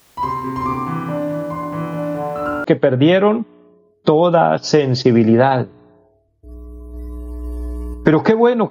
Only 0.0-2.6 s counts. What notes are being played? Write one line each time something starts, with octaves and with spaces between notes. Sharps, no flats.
B5
C3 C6
C3
C6
C3 D6
E3
D4
E3
D4 C6
E3
D4
D3
D4 E6
F6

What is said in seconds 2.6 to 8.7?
que perdieron toda sensibilidad. Pero qué bueno